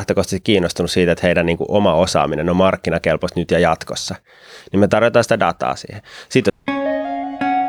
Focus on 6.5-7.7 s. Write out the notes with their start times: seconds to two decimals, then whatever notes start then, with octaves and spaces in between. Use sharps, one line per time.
6.68 C#4 C#5
6.86 D#5
7.05 F5
7.23 F#5
7.41 C#4 F#5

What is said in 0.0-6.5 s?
lähtökohtaisesti kiinnostunut siitä, että heidän niin kuin oma osaaminen on markkinakelpoista nyt ja jatkossa. Niin me tarjotaan sitä dataa siihen. Sitten